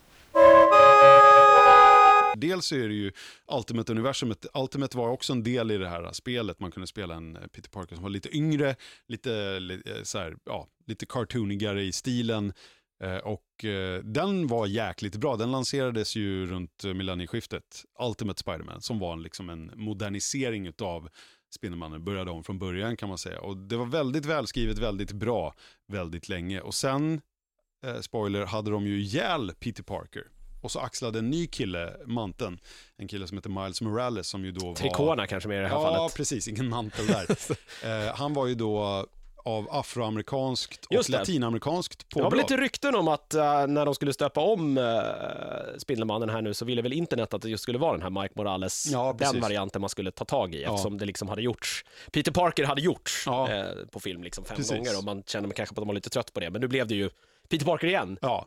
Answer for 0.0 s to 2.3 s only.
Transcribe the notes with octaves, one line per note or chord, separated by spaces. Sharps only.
E4 C#5 D5 C6
G#4 C#5 D#6
B4 G5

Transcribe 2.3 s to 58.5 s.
Dels är det ju Ultimate-universumet. Ultimate var också en del i det här spelet. Man kunde spela en eh, Peter Parker som var lite yngre, lite, li- eh, så här, ja, lite cartoonigare i stilen. Eh, och den var jäkligt bra. Den lanserades ju runt millennieskiftet. Ultimate Spider-Man, som var liksom en modernisering utav Spindelmannen. Började om från början kan man säga. Och det var väldigt välskrivet, väldigt bra, väldigt länge. Och sen, eh, spoiler, hade de ju ihjäl Peter Parker. Och så axlade en ny kille manteln. En kille som heter Miles Morales som ju då var... Trikåerna kanske mer i det här Ja, fallet. precis. Ingen mantel där. eh, han var ju då av afroamerikanskt och latinamerikanskt Det var påbrå. väl lite rykten om att eh, när de skulle stöpa om uh, Spindelmannen här nu så ville väl internet att det just skulle vara den här Mike Morales, Ja, den varianten man skulle ta tag i Ja. eftersom det liksom hade gjorts. Peter Parker hade gjorts Ja. eh, på film liksom fem Precis. gånger och man kände kanske att de var lite trött på det, men nu blev det ju Peter Parker igen, Ja.